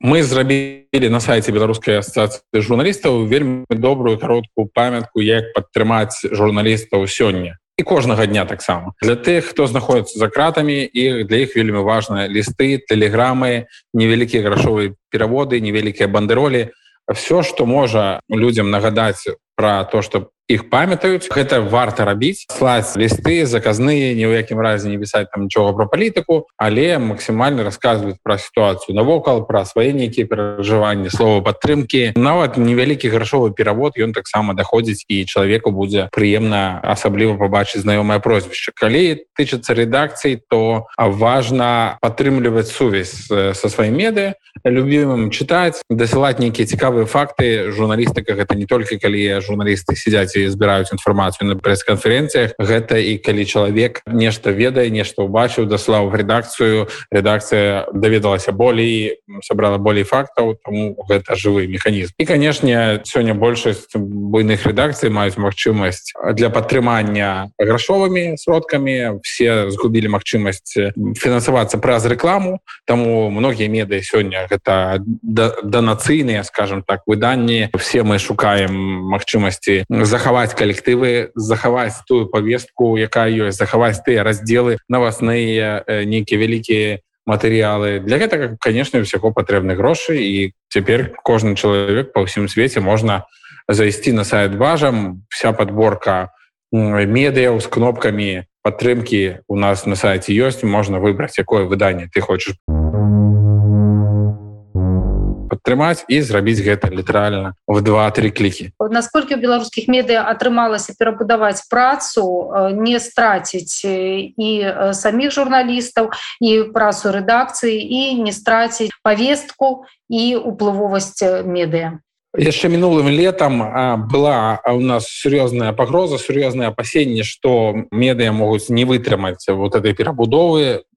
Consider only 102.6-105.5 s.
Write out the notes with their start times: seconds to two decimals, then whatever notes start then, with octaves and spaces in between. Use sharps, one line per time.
102.68 D#2
102.93 G#2
104.75 F#2
105.00 G1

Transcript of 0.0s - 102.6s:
Мы зрабілі на сайте беларускай ассоцыяцыі журналістаў вельмі добрую кароткую памятку як падтрымаць журналістаў сёння і кожнага дня таксама. Для тых хто знаходіцца за кратамі і для іх вельмі важныя лісты тэлеграмы невялікія грашовыя пераводы невялікія бандеролі все что можа людям нагадаць про то что іх памятаюць гэта варта рабіць слаць лісты заказныя ні ў якім разе не пісаць там нічога про палітыку але максімальна рассказываюць пра сітуацыю навокал пра свае нейкія перажыванні слова падтрымки нават невялікі грашовы перавод ён таксама даходзіць і чалавеку будзе прыемна асабліва побачыць знаёмае прозвішча. Калі тычыцца рэдакцый то важна падтрымліваць сувязь со сваім меды любімым чытаць дасылаць нейкія цікавыя факты. Журналістыка гэта не толькі калі журналісты сядзяць ці збіраюць інфармацыю на прэс-канферэнцыях гэта і калі чалавек нешта ведае нешта ўбачыў даслаў рэдакцыю рэдакцыя даведалася болей сабрала болей фактаў тому гэта жывы механізм і канешне сёння большасць буйных рэдакцый маюць магчымасць для падтрымання грашовымі сродкамі все згубілі магчымасць фінансавацца праз рэкламу таму многія меды сёння гэта данацыйныя скажем так выданні все мы шукаем магчымасці захад захаваць калектывы захаваць тую повестку якая ёсць захаваць тыя раздзелы новостныя э, нейкія вялікія матэрыялы. Для гэтага конечно усяго патрэбны грошы і цяпер кожны чалавек па ўсім свеце можна зайсці на сайт важам вся подборка медыяў з кнопкамі падтрымки у нас на сайте ёсць можна выбраць якое выданне ты хочаш